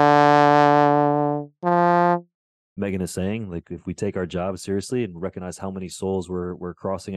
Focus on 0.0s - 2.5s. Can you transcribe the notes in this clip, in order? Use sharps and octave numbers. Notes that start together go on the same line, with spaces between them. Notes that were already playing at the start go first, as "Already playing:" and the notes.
Already playing: D3
F3